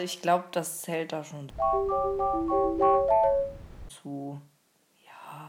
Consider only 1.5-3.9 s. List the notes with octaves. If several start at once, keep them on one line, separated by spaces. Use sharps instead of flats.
E5 G5 C#6
G4
C#5 G5 D6
G4
C#5 G5 D6
E4
G4 C#5 G5 C#6
E4
G4 C#5 G5 C#6
C#5
E5 A5
C#5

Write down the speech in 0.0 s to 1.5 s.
ich glaube, das zählt da schon